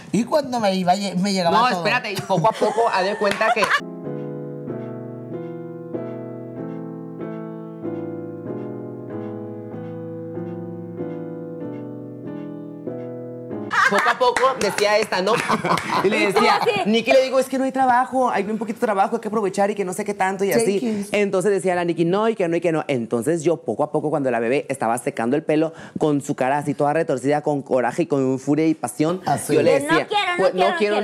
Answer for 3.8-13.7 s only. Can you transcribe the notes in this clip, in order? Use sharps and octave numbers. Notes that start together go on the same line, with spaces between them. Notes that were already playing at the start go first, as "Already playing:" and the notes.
Already playing: F3 G#3 C4 E4
D3 G#3 B3 F4
B2 A3 E4
E3 B3 F4
B2 A3 E4
E3 A3 C4
E3 A3 E4
A2 E3 B3 D4 F4
B2 G#3 D4 F4
A2 G#3 B3
A2 E3 B3
A2 F3 B3
E3 B3 D4 F4
B2 A3 D4
E3 G#3 D4
B2 B3 E4
A2 G#3 D4 F4